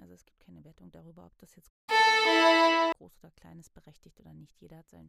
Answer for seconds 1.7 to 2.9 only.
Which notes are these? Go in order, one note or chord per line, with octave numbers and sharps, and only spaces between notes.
A4
E4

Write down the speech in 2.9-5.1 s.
groß oder klein ist, berechtigt oder nicht. Jeder hat seinen